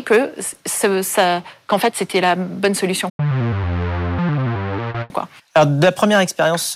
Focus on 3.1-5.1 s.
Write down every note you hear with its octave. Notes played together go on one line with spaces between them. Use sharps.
D3
C3
A#2
G2
F2
F3
D3
C3
A#2
G2
A#2
A#2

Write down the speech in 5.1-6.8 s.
quoi. Alors de la première expérience